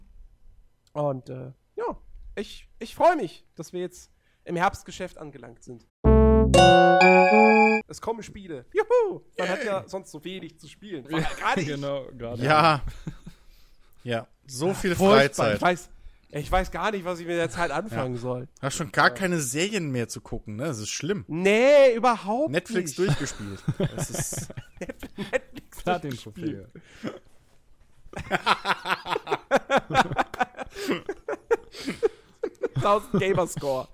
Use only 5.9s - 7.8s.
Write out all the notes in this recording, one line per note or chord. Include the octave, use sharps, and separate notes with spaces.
C2 A3
F3 C#5 F#5
F#3 G#5 D7 D#7
A3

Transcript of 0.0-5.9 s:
Und äh, ja, ich, ich freue mich, dass wir jetzt im Herbstgeschäft angelangt sind.